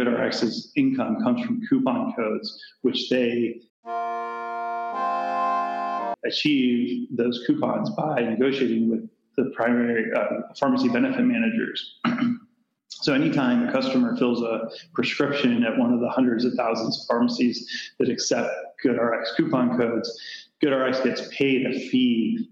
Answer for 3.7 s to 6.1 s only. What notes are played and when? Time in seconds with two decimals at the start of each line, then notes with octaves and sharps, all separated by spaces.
3.85 A#3 F4 A#4
4.91 G#3 C4 F4 C5
5.98 G3 A#3 D#4